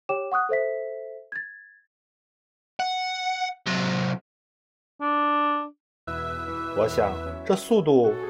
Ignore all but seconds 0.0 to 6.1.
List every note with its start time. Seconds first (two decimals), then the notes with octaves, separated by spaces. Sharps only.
0.09 G4 C#5 G5 D6 E7
0.32 F#5 C#6 D#6 F#6
0.49 A4 C5 E5 B6
1.32 G#6 A6
2.80 F#5
3.66 C3 F#3
5.01 D4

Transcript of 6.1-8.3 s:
我想，这速度